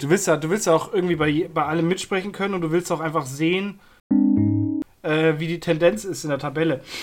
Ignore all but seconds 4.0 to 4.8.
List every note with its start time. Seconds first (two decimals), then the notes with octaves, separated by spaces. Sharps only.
4.11 G#3 C4 D4
4.37 G#2 C#4 D#4